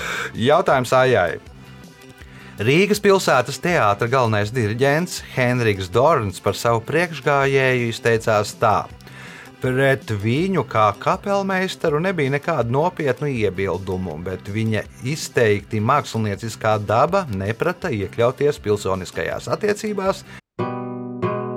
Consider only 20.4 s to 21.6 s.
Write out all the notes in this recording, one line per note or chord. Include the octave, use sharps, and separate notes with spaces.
B2 G3 B3
B2 G#3 B3